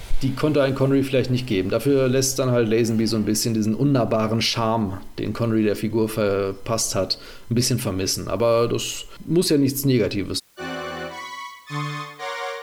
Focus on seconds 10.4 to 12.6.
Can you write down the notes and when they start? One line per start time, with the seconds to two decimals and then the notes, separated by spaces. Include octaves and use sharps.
10.56 E2 C4 F#4 D5 F#6
11.09 B5 C#6 B6
11.66 D3 C6 C#6 D#6 A6
12.18 A#4 C#5 F#5 C6 D6 A#6